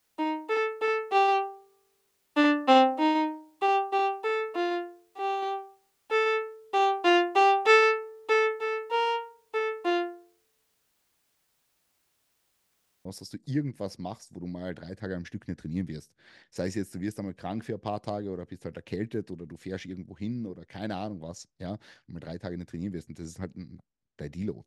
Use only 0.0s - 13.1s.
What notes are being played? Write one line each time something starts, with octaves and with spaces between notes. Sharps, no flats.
D#4
A4
A4
G4
D4
C4
D#4
G4
G4
A4
F4
G4
A4
G4
F4
G4
A4
A4
A4
A#4
A4
F4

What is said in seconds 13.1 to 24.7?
aus, dass du irgendwas machst, wo du mal drei Tage am Stück nicht trainieren wirst. Sei es jetzt, du wirst einmal krank für ein paar Tage oder bist halt erkältet oder du fährst irgendwo hin oder keine Ahnung was, ja, und mal drei Tage nicht trainieren wirst. Und das ist halt ein, bei Deload